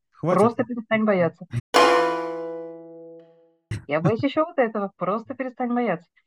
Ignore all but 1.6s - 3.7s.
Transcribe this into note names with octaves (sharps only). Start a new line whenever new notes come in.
E3 F4 B4